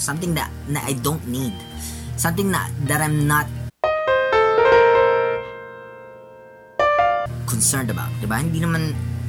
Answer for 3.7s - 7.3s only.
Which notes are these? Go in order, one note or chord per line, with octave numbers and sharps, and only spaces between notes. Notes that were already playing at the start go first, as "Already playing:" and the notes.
D#5
C5
A4
A#4
C5
A#4
C5
D5
F5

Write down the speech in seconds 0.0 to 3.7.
Something that na I don't need. Something na that I'm not